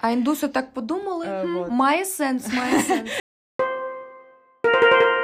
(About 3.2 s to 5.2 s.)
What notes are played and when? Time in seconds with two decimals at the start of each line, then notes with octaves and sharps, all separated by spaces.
3.59 C5
4.64 A#4
4.74 C5
4.82 A#4
4.91 C5
5.00 A#4